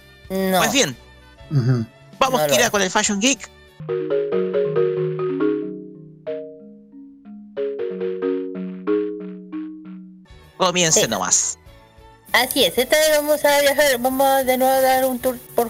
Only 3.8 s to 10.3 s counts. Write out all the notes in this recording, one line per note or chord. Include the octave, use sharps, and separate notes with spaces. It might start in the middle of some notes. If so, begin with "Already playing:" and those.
Already playing: D#3
F#4 A#4
D#4
G#4 C#5
F#3 F#4 A#4
G#4 C#5
D#3
F#4 A#4
D#3 F#4
F#4
C#4
D#4 G#4
F#3
D#3
C#4 A#4 D#5
G#3
C#4
G#3
C#4 G#4 C#5
F#4 A#4
F#3
F#4 A#4
C#4 F#4 A#4
F#3
D#4 G#4
F#3
D#4
F#3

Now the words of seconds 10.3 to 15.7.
Comience Sí. nomás. Así es, esta vez vamos a viajar, vamos de nuevo a dar un tour por